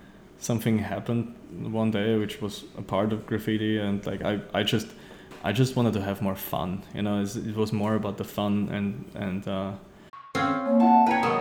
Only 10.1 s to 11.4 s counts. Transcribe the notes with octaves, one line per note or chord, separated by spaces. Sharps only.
C#6
C4 C#4 F4
A#3 C#5
E4 F4 E5 F#5 A5
E4 B4 C#5 G5 A#5
D#3 E3 F#3 G#3 A#4 D#6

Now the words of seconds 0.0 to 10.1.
something happened one day which was a part of graffiti and like I, I just, I just wanted to have more fun. You know, it's, it was more about the fun and and uh,